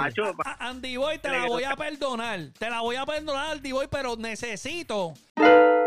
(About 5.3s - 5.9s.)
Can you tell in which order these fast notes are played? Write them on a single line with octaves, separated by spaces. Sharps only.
D#4 A4 F5 B4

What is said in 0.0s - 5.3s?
An- hacho a- Andy Boy, te la voy a perdonar. Te la voy a perdonar, Andy Boy, pero necesito